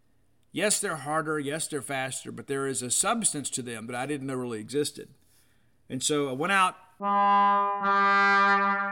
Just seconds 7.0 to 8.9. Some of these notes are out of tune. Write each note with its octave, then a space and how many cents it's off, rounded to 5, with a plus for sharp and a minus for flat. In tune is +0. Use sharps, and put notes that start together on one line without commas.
G3 +45
G3 +25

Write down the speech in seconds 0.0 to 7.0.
Yes, they're harder. Yes, they're faster, but there is a substance to them that I didn't know really existed. And so I went out